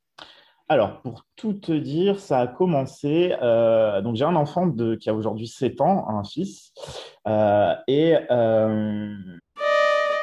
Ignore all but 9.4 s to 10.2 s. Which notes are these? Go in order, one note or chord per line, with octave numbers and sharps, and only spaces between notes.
D5 D#5